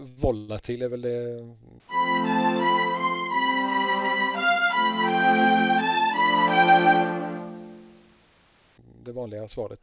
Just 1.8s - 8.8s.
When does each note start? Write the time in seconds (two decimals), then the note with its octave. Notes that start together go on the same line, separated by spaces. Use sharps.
1.91 F3 A3 C4 B5
2.26 A5
2.61 B5
2.97 C6
3.32 G3 C4 B5
3.68 B5
4.03 B5
4.38 F5
4.73 F3 A3 C4 B5
5.10 G5
5.80 A5
6.15 F3 A3 D4 B5
6.51 G5